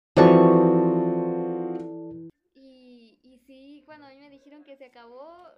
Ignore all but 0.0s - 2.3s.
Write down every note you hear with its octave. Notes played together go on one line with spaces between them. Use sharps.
E3 F3 C4 F#4 A4 D5 A5 C#6